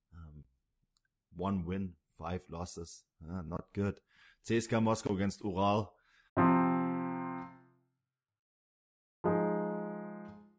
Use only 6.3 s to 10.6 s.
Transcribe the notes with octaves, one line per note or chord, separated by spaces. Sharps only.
C3 F3 C4
F3 G#3 D#4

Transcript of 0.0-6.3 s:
Um, one win, five losses. Uh, not good. CSKA Moscow against Ural.